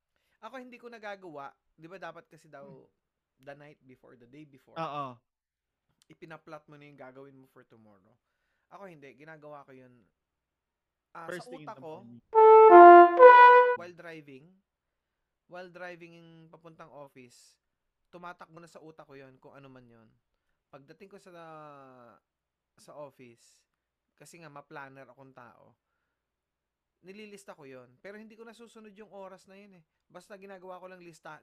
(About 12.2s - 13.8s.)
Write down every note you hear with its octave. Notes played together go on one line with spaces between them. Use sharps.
A4
F4
B4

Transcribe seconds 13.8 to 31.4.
while driving, while driving yung papuntang office, tumatakbo na sa utak ko yun kung ano man yun. Pagdating ko sa sa office, kasi nga ma-planner akong tao, nililista ko yon Pero hindi ko nasusunod yung oras na yun eh. Basta ginagawa ko lang lista.